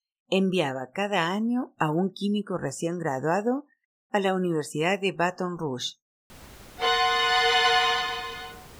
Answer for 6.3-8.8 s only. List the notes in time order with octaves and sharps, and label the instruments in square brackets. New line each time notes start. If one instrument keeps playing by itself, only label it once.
[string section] A#4 F#5 C6 D#6 F#6 A6